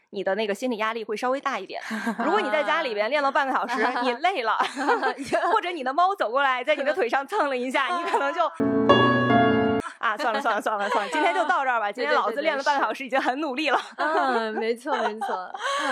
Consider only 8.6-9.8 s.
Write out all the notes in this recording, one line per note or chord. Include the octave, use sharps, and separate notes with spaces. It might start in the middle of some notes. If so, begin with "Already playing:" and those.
Already playing: B2 A3 C#4
B2 C#5
A3 C#4 F5